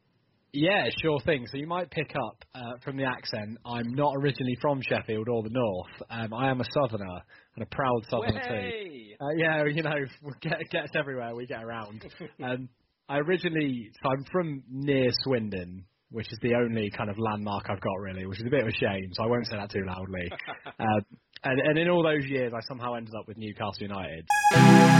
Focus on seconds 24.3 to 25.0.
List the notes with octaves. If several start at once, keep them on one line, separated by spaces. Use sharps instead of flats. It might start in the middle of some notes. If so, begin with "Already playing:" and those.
Already playing: G#5
C3 E3 G3